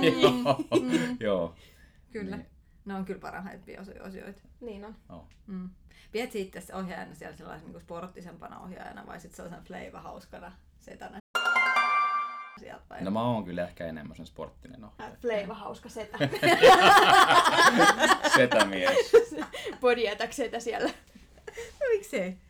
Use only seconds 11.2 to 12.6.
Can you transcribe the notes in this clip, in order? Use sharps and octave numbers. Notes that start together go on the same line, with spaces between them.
F6
F6
C6
G6
D6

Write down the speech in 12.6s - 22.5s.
sieltä? Vai? No mä oon kyllä ehkä enemmän sen sporttinen ohjaaja. Fleiva hauska setä. Setämies. Body attack setä siellä. no, miksei?